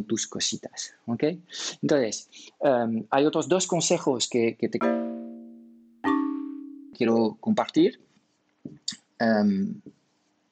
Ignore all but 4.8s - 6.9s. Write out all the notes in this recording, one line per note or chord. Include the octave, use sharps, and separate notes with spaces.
A#3 E4 G4 C5 D5 F5
C#4 D#4 G4 C#6 D6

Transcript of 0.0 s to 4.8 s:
tus cositas, ¿ok? Entonces, em, hay otros dos consejos que, que te